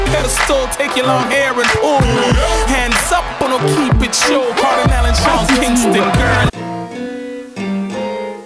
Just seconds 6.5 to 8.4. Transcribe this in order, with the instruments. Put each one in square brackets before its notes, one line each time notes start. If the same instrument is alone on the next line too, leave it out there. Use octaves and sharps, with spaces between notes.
[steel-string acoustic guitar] A#2 F3 E4 A#4
B3 C#4
G3 A#3 B3 F4 G4
G#3 A3 F4 G4 A#4 C5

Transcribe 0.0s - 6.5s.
a pedestal, take your long hair and pull. Hands up, on no keep it show. Kardinal and Sean Kingston, girl,